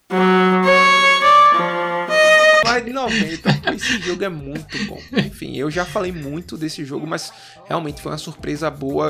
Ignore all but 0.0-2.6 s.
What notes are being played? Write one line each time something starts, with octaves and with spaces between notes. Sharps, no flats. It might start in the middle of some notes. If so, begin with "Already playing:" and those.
F#3
C#5
D5
F3
D#5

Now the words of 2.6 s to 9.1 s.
mais de 90. pô. Esse jogo é muito bom. Enfim, eu já falei muito desse jogo, mas realmente foi uma surpresa boa.